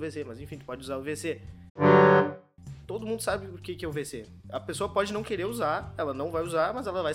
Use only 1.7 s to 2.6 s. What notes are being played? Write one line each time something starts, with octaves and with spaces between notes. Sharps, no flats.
G2 D3 F#3